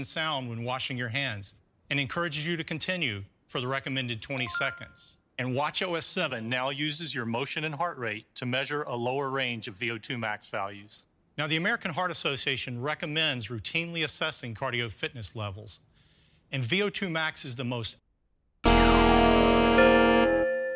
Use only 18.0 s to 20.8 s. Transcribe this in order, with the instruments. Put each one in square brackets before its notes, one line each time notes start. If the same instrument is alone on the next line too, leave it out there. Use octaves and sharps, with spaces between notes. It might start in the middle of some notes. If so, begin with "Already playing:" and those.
[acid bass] E1 [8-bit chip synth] A#3 [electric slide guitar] E4 G#4
[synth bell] C5 A6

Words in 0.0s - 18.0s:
sound when washing your hands and encourages you to continue for the recommended 20 seconds. And WatchOS 7 now uses your motion and heart rate to measure a lower range of VO2 max values. Now, the American Heart Association recommends routinely assessing cardio fitness levels, and VO2 max is the most